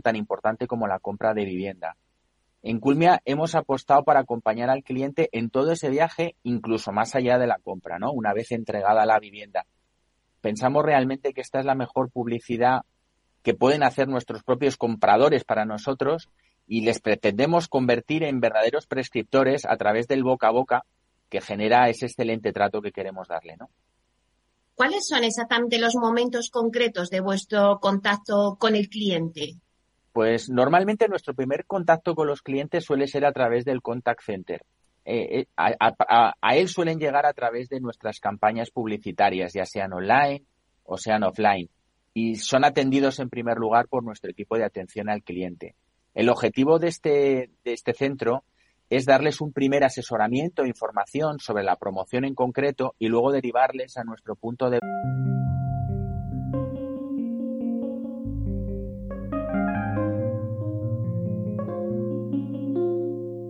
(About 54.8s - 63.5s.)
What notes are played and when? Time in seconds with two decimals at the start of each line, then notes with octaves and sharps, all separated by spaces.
54.82 G3 F5
55.03 C3
55.25 G3
55.47 F2
55.67 G1
55.89 G3
56.11 F2
56.32 C3
56.53 C#4 C5
56.75 C#4
56.96 C#4
57.18 A#3
57.40 C#4
57.61 A#3
57.82 C#4
58.04 C#4
58.25 G#1
58.46 G3
58.68 G3
58.89 G#1
59.11 G#1 C#5
59.32 C#4 D#5
59.49 G5
59.53 G3 F5
59.68 G#5
59.75 G#2 G5
59.96 D#4 C5
60.18 A#2
60.39 A#2
60.61 D#4
60.82 A#2
61.04 F3
61.26 G#3
61.47 G#3
61.59 C#5
61.68 F4 C5
61.90 A#2
62.11 C#4
62.33 C#4
62.54 C#4
62.76 F4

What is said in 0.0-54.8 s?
tan importante como la compra de vivienda. En Culmia hemos apostado para acompañar al cliente en todo ese viaje, incluso más allá de la compra, ¿no? Una vez entregada la vivienda. Pensamos realmente que esta es la mejor publicidad que pueden hacer nuestros propios compradores para nosotros y les pretendemos convertir en verdaderos prescriptores a través del boca a boca que genera ese excelente trato que queremos darle, ¿no? ¿Cuáles son exactamente los momentos concretos de vuestro contacto con el cliente? Pues normalmente nuestro primer contacto con los clientes suele ser a través del contact center. Eh, eh, a, él suelen llegar a través de nuestras campañas publicitarias, ya sean online o sean offline, y son atendidos en primer lugar por nuestro equipo de atención al cliente. El objetivo de este, de este centro es darles un primer asesoramiento e información sobre la promoción en concreto y luego derivarles a nuestro punto de